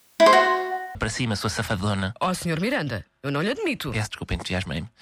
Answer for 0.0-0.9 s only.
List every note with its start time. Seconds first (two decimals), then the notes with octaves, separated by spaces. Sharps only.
0.20 E4
0.26 C5
0.33 F#4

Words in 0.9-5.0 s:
para cima, sua safadona! Ó, senhor Miranda, eu não lhe admito. Peço desculpa, entusiasmei-me.